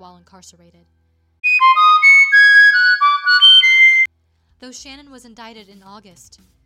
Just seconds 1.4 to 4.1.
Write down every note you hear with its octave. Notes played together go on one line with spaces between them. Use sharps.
D#7
C6
D#6
C#7
G#6
F#6
D6
F#6
G7
C7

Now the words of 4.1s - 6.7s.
Though Shannon was indicted in August,